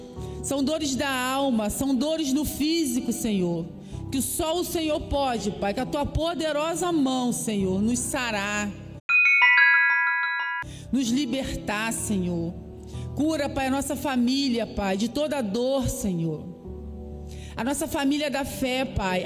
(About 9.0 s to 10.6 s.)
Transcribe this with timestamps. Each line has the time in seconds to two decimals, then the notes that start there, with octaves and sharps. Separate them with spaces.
9.09 F6 D#7
9.25 F6 C#7
9.42 B5 B6
9.57 F6 G#6
9.74 F6
9.90 B5
10.07 F6
10.23 F6
10.40 B5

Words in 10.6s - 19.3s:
nos libertar, Senhor. Cura, Pai, a nossa família, Pai, de toda dor, Senhor. A nossa família da fé, Pai.